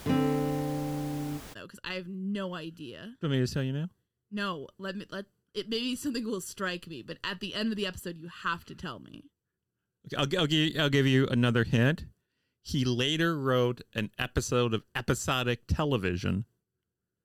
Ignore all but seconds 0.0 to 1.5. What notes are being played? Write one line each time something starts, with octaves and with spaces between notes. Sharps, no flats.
D3 C4